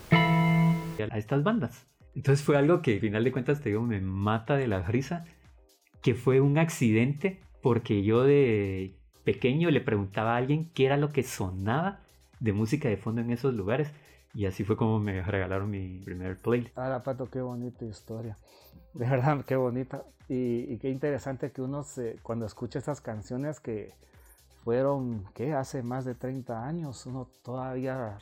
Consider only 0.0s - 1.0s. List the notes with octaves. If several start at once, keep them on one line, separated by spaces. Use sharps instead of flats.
E3 A4 F5 B5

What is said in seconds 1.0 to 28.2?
a estas bandas. Entonces fue algo que al final de cuentas te digo, me mata de la risa, que fue un accidente porque yo de pequeño le preguntaba a alguien qué era lo que sonaba de música de fondo en esos lugares. Y así fue como me regalaron mi primer playlist. Ahora, Pato, qué bonita historia. De verdad, qué bonita. Y, qué interesante que uno se, cuando escucha esas canciones que fueron, ¿qué? Hace más de 30 años, uno todavía